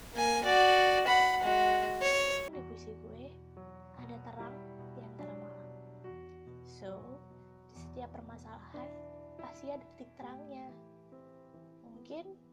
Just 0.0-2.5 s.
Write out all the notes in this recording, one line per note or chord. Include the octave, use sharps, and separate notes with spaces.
A#3 G#5
F#4 D5
F#5 B5
G#3 F#4
C#5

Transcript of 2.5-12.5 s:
di puisi gue, ada terang di antara malam. So, di setiap permasalahan pasti ada titik terangnya. Mungkin